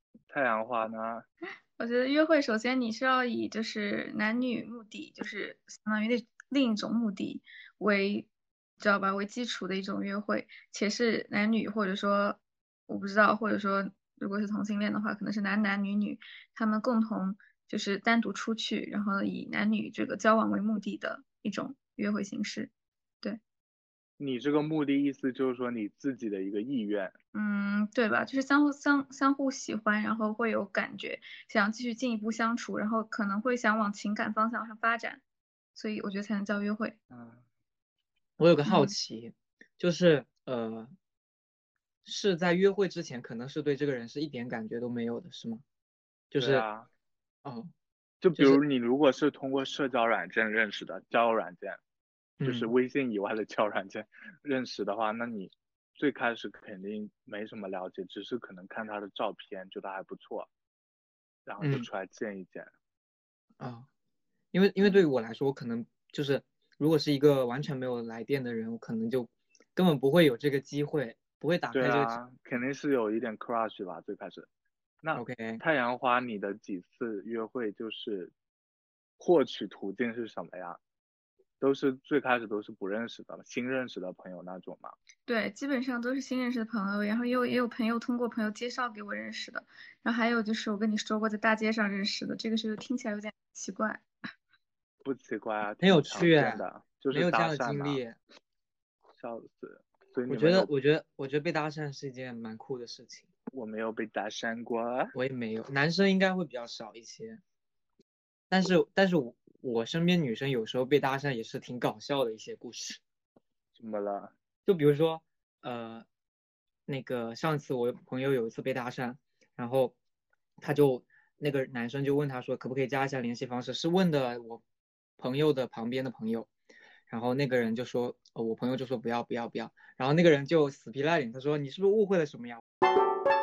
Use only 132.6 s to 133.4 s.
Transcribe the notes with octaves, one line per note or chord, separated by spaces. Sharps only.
F#4 A5 C6
G4 A4
C#5 A5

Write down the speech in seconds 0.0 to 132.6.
太阳花呢？我觉得约会首先你是要以就是男女目的，就是相当于那另一种目的为，知道吧？为基础的一种约会，且是男女或者说我不知道，或者说如果是同性恋的话，可能是男男女女他们共同就是单独出去，然后以男女这个交往为目的的一种约会形式。对你这个目的意思就是说你自己的一个意愿。嗯，对吧？就是相互相相互喜欢，然后会有感觉，想继续进一步相处，然后可能会想往情感方向上发展，所以我觉得才能叫约会。嗯，我有个好嗯奇，就是呃，是在约会之前，可能是对这个人是一点感觉都没有的，是吗？就是啊，哦，就比如你如果是通过社交软件认识的，交友软件，就是嗯微信以外的交友软件认识的话，那你最开始肯定没什么了解，只是可能看他的照片觉得还不错，然后就嗯出来见一见。啊，因为因为对于我来说，我可能就是如果是一个完全没有来电的人，我可能就 根本不会有这个机会，不会打开对这个啊，肯定是有一点 crush 吧，最开始。那 OK，太阳花，你的几次约会就是 获取途径是什么呀？都是最开始都是不认识的，新认识的朋友那种嘛。对，基本上都是新认识的朋友，然后也有也有朋友通过朋友介绍给我认识的，然后还有就是我跟你说过在大街上认识的，这个是听起来有点奇怪。不奇怪啊，挺有趣的，就是没有这样的搭讪嘛。经历。笑死！所以我觉得，我觉得，我觉得被搭讪是一件蛮酷的事情。我没有被搭讪过啊。我也没有，男生应该会比较少一些。但是，但是我我身边女生有时候被搭讪也是挺搞笑的一些故事。怎么了？就比如说，呃，那个上次我朋友有一次被搭讪，然后他就那个男生就问他说可不可以加一下联系方式，是问的我朋友的旁边的朋友，然后那个人就说，呃我朋友就说不要不要不要，然后那个人就死皮赖脸，他说你是不是误会了什么呀？